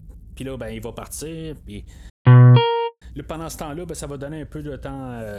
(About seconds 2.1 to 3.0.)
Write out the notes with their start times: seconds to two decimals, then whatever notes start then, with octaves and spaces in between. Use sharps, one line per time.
2.27 B2
2.56 A#4